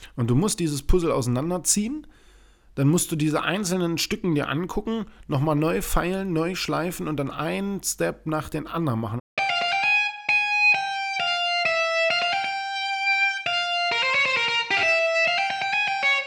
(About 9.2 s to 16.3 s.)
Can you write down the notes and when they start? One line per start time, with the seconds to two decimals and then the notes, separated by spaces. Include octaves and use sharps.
9.39 G5
9.50 F5
9.62 F5
9.73 G5
9.84 G#5
10.29 G#5
10.75 G5
11.20 F5
11.65 E5
12.10 F5
12.22 F5
12.33 G5
12.45 G5
13.47 F5
13.92 A#4
14.03 C5
14.15 C#5
14.26 C5
14.37 A#4
14.48 A#4
14.71 G4
14.77 F5
14.83 E5
15.27 F5
15.39 G5
15.50 G5
15.62 G5
15.73 G#5
15.88 G5
16.03 C#5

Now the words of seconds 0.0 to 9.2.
Und du musst dieses Puzzle auseinanderziehen dann musst du diese einzelnen Stücken dir angucken, nochmal neu feilen, neu schleifen und dann einen Step nach den anderen machen.